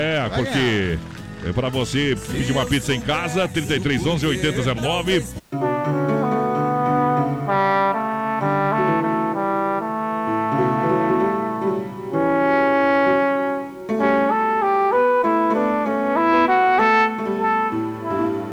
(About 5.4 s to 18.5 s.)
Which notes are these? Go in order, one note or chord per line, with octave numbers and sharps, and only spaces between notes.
C#3
B2 D4
D3
C#4
A3
B3
A3
D3
D3
C#3
G3
A3
D3 G3
A3
F#3
E3
A3
G3
A3
A2
C#3
B2
E3
F#3
F#3
G3
G3
F#3
E3 C#4
F#3
A3
G3 C#4
A4
G4
B3 B4
A3 E4
A3
B3 D4
A3 C#4
E4
B3
F#4
A3 A4
A3
G3
A4
A2
E4
G2
A2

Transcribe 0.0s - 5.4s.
É, vai porque é pra você pedir uma pizza em casa, 3311 8009